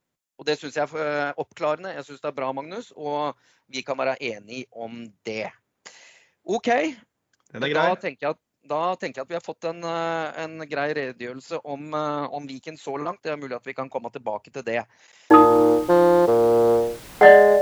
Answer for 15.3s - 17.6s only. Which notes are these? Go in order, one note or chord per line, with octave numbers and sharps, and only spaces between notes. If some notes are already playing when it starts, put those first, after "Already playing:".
A#2 D#4 D#6
F3
A#2
G#3 D5 D#5 F#5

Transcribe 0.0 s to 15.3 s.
Og det syns jeg er eh, oppklarende. Jeg syns det er bra, Magnus, og vi kan være enige om det. OK. Da tenker, jeg at, da tenker jeg at vi har fått en, en grei redegjørelse om, om, Viken så langt. Det er mulig at vi kan komme tilbake til det.